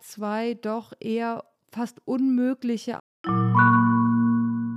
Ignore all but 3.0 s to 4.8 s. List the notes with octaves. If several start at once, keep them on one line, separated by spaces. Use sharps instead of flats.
A#2 F#3 E4
A#3 B5 C#6 F#6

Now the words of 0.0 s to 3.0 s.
zwei doch eher fast unmögliche